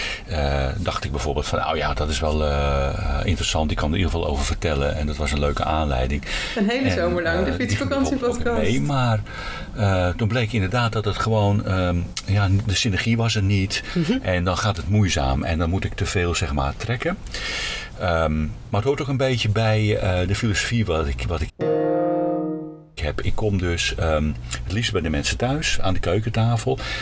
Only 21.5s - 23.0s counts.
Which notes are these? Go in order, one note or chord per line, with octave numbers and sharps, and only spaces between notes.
D#3 F3